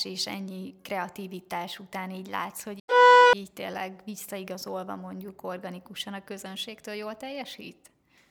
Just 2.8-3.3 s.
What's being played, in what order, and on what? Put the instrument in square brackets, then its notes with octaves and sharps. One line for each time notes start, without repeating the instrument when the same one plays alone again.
[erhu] B4